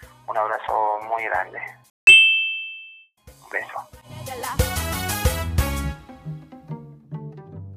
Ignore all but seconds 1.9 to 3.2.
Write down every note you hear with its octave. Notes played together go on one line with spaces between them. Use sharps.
E7 G7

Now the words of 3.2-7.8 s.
Un.